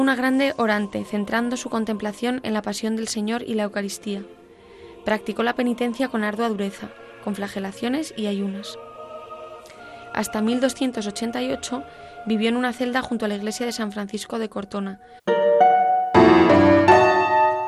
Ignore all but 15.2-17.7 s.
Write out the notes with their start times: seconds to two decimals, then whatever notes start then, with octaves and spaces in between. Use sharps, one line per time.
15.27 A#4 D5
15.60 F#5
16.15 F2 A#2 E4 F#4 A5
16.49 G2 E4 D5
16.88 F#4 D#5 F5 A5